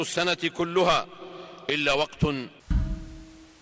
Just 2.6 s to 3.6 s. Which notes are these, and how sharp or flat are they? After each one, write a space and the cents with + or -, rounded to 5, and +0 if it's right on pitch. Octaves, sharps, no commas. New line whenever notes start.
D#4 +45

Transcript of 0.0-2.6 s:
السنة كلها إلا وقت